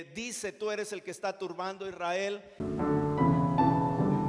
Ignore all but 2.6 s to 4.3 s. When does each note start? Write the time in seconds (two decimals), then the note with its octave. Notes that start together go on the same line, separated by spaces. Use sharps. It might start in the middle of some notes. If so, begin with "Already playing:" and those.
Already playing: F#2 D3 F#3 A3
2.78 F#2 D3 F#3 A3
3.18 E1 E2 C#3 E3 B5
3.57 E1 E2 C#3 E3 A5
3.98 F#1 E2 D3 G3